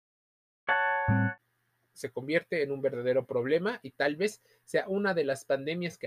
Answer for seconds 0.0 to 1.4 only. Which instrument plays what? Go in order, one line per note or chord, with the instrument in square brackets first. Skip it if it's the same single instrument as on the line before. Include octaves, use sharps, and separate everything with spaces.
[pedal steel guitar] C#5 F#5 A5
[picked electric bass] A2 G3 C4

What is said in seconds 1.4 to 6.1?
Se convierte en un verdadero problema y tal vez sea una de las pandemias que